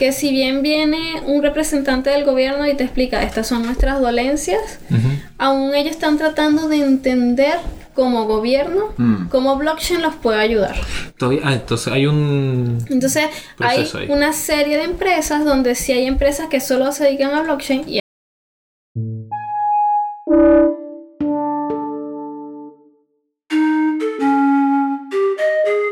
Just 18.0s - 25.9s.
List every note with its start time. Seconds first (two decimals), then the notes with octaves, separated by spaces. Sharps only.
18.95 A2
19.31 G#5
20.28 D4 E4
21.21 D4
21.70 A4
23.51 D#4
24.00 A4
24.20 C#4
25.12 G4
25.38 D#5
25.65 G#4